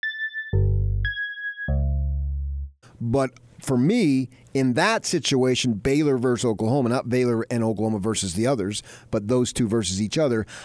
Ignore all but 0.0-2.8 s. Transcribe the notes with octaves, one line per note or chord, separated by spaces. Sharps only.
A6
G1
G#6
C#2